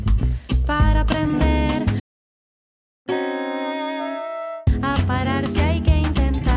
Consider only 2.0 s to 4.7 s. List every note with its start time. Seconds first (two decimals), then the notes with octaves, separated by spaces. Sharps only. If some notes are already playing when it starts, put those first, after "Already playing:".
3.09 C4 C#4 D#4 F#4
4.00 E5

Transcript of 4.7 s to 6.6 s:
a pararse hay que